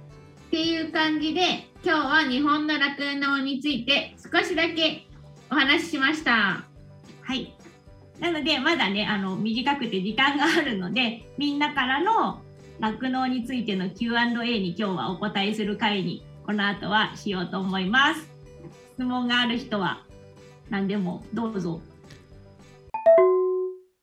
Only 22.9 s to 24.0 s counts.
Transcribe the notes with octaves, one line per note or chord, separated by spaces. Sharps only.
A5
E5
F#4